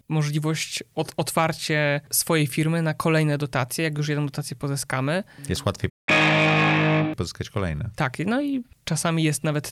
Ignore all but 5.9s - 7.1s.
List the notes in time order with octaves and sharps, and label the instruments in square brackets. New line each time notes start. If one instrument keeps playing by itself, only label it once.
[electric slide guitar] G#2 D#3 C#5 D#5